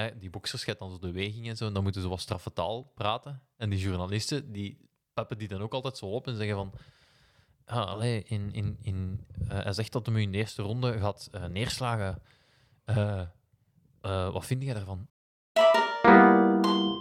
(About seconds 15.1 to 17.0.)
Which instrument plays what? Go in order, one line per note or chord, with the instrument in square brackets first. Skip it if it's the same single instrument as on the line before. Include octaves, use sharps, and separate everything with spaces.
[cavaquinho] E5 B5 D6
A#4 D5
[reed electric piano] G3 E4 F4 [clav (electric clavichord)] A#3 B3
[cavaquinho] C6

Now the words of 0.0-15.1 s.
Hè? Die boksers gaat dan zo de weging en zo, en dan moeten ze wat straffe taal praten. En die journalisten, die peppen die dan ook altijd zo op en zeggen van... Ja, allee, in, in, in, eh, hij zegt dat hij in de eerste ronde gaat eh, neerslagen. Eh, eh, wat vind jij daarvan?